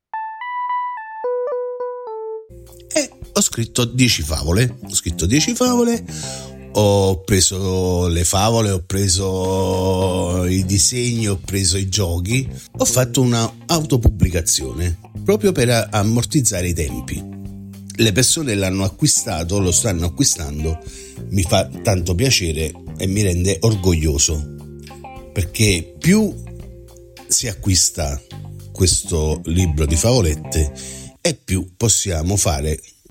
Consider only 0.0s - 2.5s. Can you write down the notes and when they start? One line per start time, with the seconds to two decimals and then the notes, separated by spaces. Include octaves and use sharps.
0.14 A5
0.41 B5
0.69 B5
0.97 A5
1.24 B4
1.47 D5
1.52 B4
1.80 B4
2.07 A4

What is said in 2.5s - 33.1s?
E ho scritto 10 favole, ho scritto 10 favole, ho preso le favole, ho preso i disegni, ho preso i giochi, ho fatto una autopubblicazione proprio per ammortizzare i tempi. Le persone l'hanno acquistato, lo stanno acquistando, mi fa tanto piacere e mi rende orgoglioso perché più si acquista questo libro di favolette e più possiamo fare